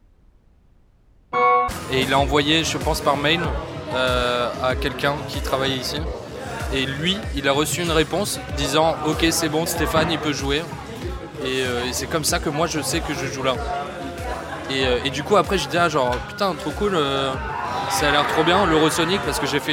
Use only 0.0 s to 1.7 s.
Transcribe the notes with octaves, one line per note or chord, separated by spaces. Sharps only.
B3 C#6 F6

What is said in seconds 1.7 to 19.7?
Et il a envoyé, je pense, par mail à quelqu'un qui travaillait ici. Et lui, il a reçu une réponse disant Ok, c'est bon, Stéphane, il peut jouer. Et c'est comme ça que moi, je sais que je joue là. Et, euh, et du coup, après, je dis Ah, genre, putain, trop cool, euh, ça a l'air trop bien, l'Eurosonic, parce que j'ai fait